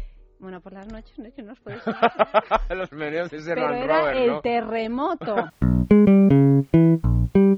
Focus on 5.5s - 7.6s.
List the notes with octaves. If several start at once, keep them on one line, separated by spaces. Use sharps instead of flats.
B1
G#3
G3
C#3
E3
A#1
G3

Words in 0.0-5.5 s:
Bueno, por las noches, ¿no? Es que no os podéis Los meneos de ese pero Land era Rover, el terremoto.